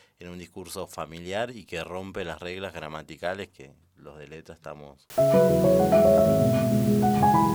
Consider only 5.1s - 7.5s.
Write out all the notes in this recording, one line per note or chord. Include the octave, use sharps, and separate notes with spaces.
C#3 E5
F#3 B4
E2 B4
E2 C#5
G#3 F#5
G#3 E5
G#3 C#5
E5
G#1
B2
B2
C#2
G#3
G#3 F#5
F#1
G#5
E3 B5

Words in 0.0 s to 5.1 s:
en un discurso familiar y que rompe las reglas gramaticales que los de letra estamos